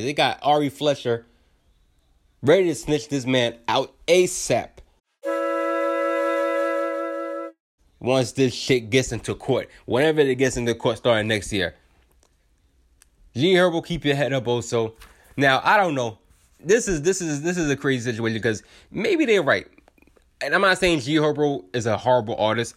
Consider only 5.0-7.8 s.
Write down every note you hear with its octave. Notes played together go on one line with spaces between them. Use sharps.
E4 B4 C#5